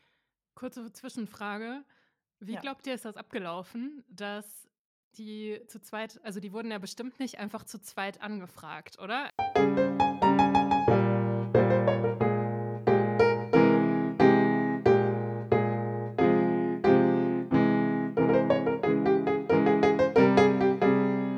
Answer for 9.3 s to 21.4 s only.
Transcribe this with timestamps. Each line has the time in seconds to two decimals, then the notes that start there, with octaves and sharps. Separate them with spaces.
9.39 G5
9.55 C#3 G3 G#4
9.77 C5
10.00 G#5
10.22 C#3 G3 A#5
10.39 G#5
10.55 G#5
10.71 G#5
10.88 A#2 G3
11.54 A#2 C5
11.58 G3
11.70 C5
11.88 C#5
12.04 A#4
12.20 A#2 G#3 G#4
12.87 A#2 G#3 G4
13.19 A#4
13.53 C3 E3 G#3 A#4
14.19 C3 E3 G#3 G4
14.86 A#2 G#3 G4
15.52 A#2 G#3 G#4
16.18 C3 F3 G#3 G#4
16.84 C3 F3 G#3 G4
17.51 C3 E3 G#3
18.17 C3 E3 G#3 A#4
18.29 A#4
18.34 C5
18.50 C#5
18.66 A#4
18.83 C#3 E3 G#3 G#4
19.06 G4
19.27 G#4
19.49 C#3 E3 G#3 A#4
19.66 G#4
19.83 G#4
19.99 C5
20.16 C3 G3 A#4
20.37 G#4
20.61 G4
20.82 C3 G3 G#4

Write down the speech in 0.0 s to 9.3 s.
Kurze Zwischenfrage. Wie ja. glaubt ihr, ist das abgelaufen, dass die zu zweit, also die wurden ja bestimmt nicht einfach zu zweit angefragt, oder?